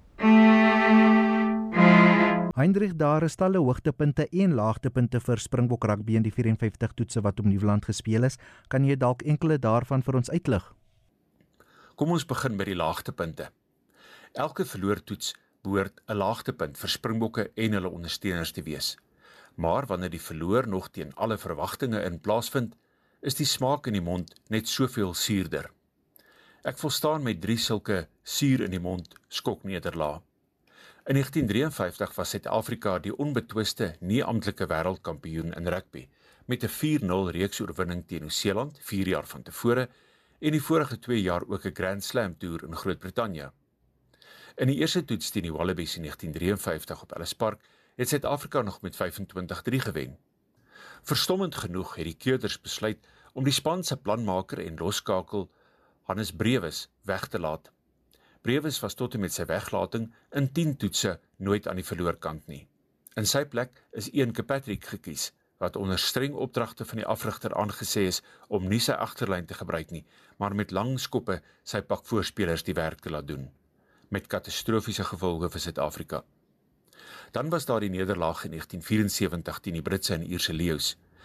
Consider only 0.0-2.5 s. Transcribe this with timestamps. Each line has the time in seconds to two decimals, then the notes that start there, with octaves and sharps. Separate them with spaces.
0.22 A3 G4
1.74 F3 G#3 E4 F4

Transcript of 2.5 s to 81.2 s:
Hendrik daar is talle hoogtepunte en laagtepunte vir Springbok rugby in die 54 toetse wat op Nieuweland gespeel is. Kan jy dalk enkele daarvan vir ons uitlig? Kom ons begin met die laagtepunte. Elke verloor toets behoort 'n laagtepunt vir Springbokke en hulle ondersteuners te wees. Maar wanneer die verloor nog teen alle verwagtinge in plaasvind, is die smaak in die mond net soveel suurder. Ek volstaan met drie sulke suur in die mond skoknederlae. In 1953 was Suid-Afrika die onbetwiste nie-amptelike wêreldkampioen in rugby met 'n 4-0 reeks oorwinning teen Nieu-Seeland 4 jaar van tevore en die vorige 2 jaar ook 'n Grand Slam toer in Groot-Brittanje. In die eerste toets teen die Wallabies in 1953 op Ellis Park het Suid-Afrika nog met 25-3 gewen. Verstommend genoeg het die keurders besluit om die span se planmaker en loskakel Hannes Brewes weg te laat. Brewes was tot en met sy weglating in 10 toetse nooit aan die verloorkant nie. In sy plek is Ian Kirkpatrick gekies wat onder streng opdragte van die afrigter aangesê is om nie sy agterlyn te gebruik nie, maar met lang skoppe sy pak voorspelers die werk te laat doen met katastrofiese gevolge vir Suid-Afrika. Dan was daar die nederlaag in 1974 teen die Britse en Ierse leeu's